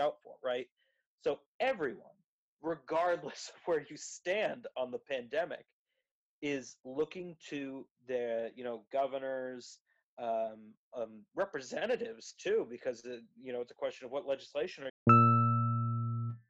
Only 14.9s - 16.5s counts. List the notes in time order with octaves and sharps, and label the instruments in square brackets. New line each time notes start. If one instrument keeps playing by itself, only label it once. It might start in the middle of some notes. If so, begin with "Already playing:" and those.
[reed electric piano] A#2 E6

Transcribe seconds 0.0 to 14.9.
out for, right? So everyone, regardless of where you stand on the pandemic, is looking to the you know governors, um, um, representatives too, because uh, you know it's a question of what legislation are